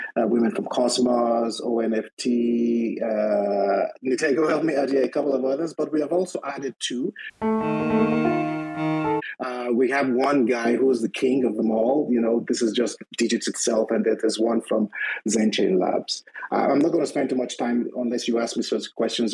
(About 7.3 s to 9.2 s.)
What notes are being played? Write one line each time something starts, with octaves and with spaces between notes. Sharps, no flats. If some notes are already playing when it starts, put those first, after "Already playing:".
A3
D#3 A3
A#3
A3
A#3
A#3
F4
D#3
A4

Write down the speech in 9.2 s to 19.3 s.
Uh, we have one guy who is the king of them all. You know, this is just Digits itself, and there's one from ZenChain Labs. Uh, I'm not going to spend too much time unless you ask me such questions